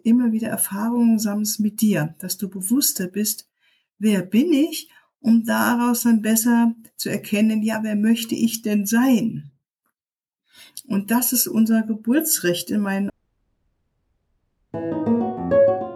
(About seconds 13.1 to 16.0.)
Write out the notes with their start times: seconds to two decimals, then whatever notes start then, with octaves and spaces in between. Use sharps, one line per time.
14.74 E3
14.92 D#4
15.06 A#3
15.21 F#4
15.37 F2
15.51 C#5
15.68 F#4
15.81 F4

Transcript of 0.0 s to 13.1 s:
immer wieder Erfahrungen sammelst mit dir, dass du bewusster bist, wer bin ich, um daraus dann besser zu erkennen, ja, wer möchte ich denn sein? Und das ist unser Geburtsrecht in meinen